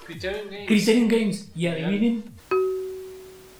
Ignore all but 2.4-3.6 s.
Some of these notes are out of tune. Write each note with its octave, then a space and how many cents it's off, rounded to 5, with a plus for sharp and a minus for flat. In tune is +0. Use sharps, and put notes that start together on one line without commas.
F#4 +25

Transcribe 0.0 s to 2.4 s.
Criterion Games. Criterion Games. Y adivinen